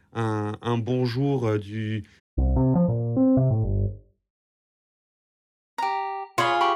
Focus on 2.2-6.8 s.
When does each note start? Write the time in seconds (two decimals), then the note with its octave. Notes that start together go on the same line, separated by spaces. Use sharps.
2.38 C2
2.56 C3
2.75 F3
2.88 A#2
3.17 C4
3.37 C3
3.50 A2
3.64 G1
5.78 G4 A#5
6.38 F4 G#4 C#5 B5
6.61 G4 B5 C#6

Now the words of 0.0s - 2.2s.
un, bonjour euh, du,